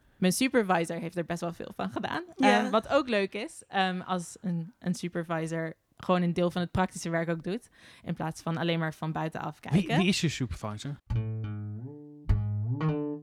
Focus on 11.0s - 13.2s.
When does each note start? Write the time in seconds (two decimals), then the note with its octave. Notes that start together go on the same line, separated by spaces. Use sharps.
11.10 A#2
11.15 A2
11.44 G#2
11.86 D3
12.29 G#2
12.73 D3
12.80 D#3
12.88 D3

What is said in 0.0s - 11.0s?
mijn supervisor heeft er best wel veel van gedaan. Ja. Ehm, wat ook leuk is, ehm, als een, een supervisor gewoon een deel van het praktische werk ook doet, in plaats van alleen maar van buitenaf kijken. wie, wie is je supervisor?